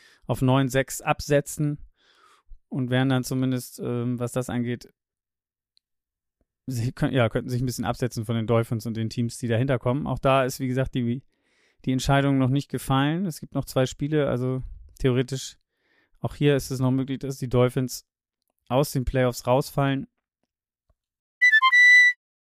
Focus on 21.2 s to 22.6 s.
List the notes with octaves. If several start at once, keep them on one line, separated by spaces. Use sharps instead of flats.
B6
A6
C6
B6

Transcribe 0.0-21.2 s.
auf 9-6 absetzen und wären dann zumindest, ähm, was das angeht, sie können, ja, könnten sich ein bisschen absetzen von den Dolphins und den Teams, die dahinter kommen. Auch da ist, wie gesagt, die, die Entscheidung noch nicht gefallen. Es gibt noch zwei Spiele, also theoretisch auch hier ist es noch möglich, dass die Dolphins aus den Playoffs rausfallen.